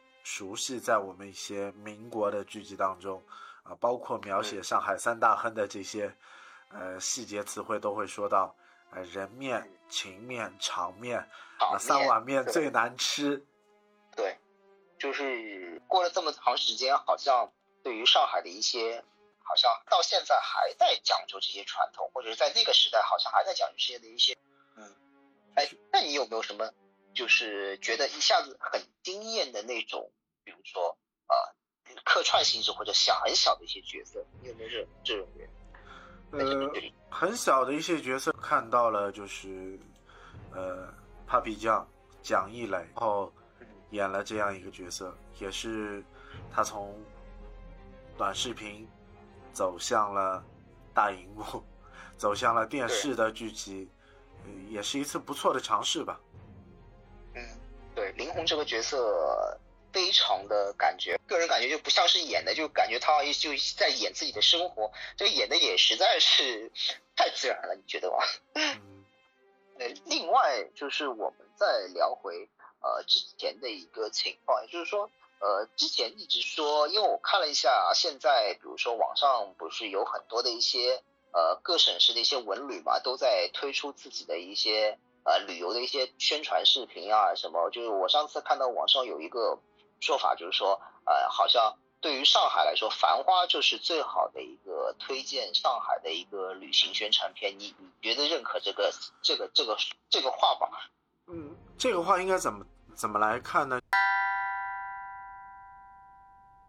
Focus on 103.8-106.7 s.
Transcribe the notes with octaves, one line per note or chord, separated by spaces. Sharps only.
G5 B5 F6 G6 A6 B6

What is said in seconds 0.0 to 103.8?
熟悉在我们一些民国的剧集当中，啊，包括描写上海三大亨的这些。呃，细节词汇都会说到，呃，人面、情面、场面，三碗面最难吃。对，就是过了这么长时间，好像对于上海的一些，好像到现在还在讲究这些传统，或者是在那个时代好像还在讲究这些的一些，嗯，哎，那你有没有什么，就是觉得一下子很惊艳的那种，比如说啊，客串性质或者小很小的一些角色，你有没有这这种人？呃，很小的一些角色看到了，就是呃，Papi 酱 蒋一磊，然后演了这样一个角色，也是他从短视频走向了大荧幕，走向了电视的剧集，也是一次不错的尝试吧。嗯，对，林红这个角色。非常的感觉，个人感觉就不像是演的，就感觉他就在演自己的生活，这个演的也实在是太自然了，你觉得吗？嗯。呃，另外就是我们再聊回呃之前的一个情况，也就是说，呃，之前一直说，因为我看了一下，现在比如说网上不是有很多的一些呃各省市的一些文旅嘛，都在推出自己的一些呃旅游的一些宣传视频啊什么。就是我上次看到网上有一个说法，就是说呃好像对于上海来说，《繁花》就是最好的一个推荐上海的一个旅行宣传片。你你觉得认可这个这个这个这个话吗？嗯，这个话应该怎么怎么来看呢？